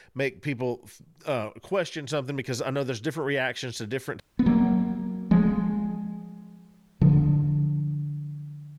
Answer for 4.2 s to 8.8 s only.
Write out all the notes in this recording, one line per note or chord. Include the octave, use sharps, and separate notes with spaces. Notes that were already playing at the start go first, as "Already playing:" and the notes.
B3
F#3 A#3
F3 G#3
D3 F3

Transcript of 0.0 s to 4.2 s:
make people uh, question something because I know there's different reactions to different